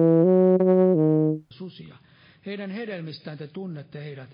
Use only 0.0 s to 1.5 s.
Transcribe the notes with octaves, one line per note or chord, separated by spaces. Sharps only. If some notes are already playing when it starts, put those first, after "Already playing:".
Already playing: E3
F#3
F#3
D#3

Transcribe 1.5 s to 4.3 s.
susia. Heidän hedelmistään te tunnette heidät.